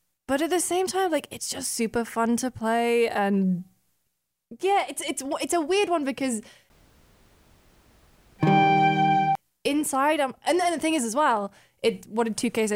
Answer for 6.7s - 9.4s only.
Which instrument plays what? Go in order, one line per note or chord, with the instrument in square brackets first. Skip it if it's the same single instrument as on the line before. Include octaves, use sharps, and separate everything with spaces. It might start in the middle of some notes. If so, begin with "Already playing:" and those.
[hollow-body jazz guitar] D#3 G3 [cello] G5